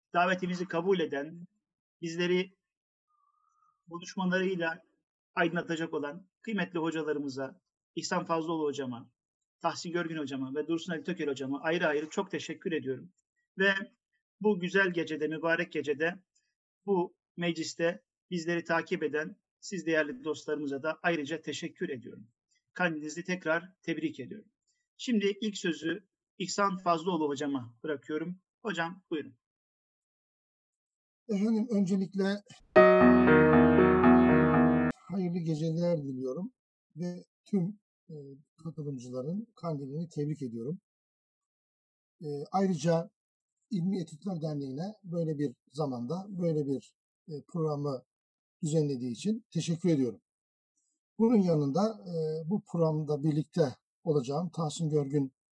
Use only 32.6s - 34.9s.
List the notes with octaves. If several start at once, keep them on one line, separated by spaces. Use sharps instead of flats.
F#3 D#5
E2
D#3
E2
F#3
E2
D#3
E2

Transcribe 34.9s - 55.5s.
hayırlı geceler diliyorum ve tüm e, katılımcıların kandilini tebrik ediyorum. E, ayrıca İlmi Etütler Derneği'ne böyle bir zamanda böyle bir e, programı düzenlediği için teşekkür ediyorum. Bunun yanında e, bu programda birlikte olacağım Tahsin Görgün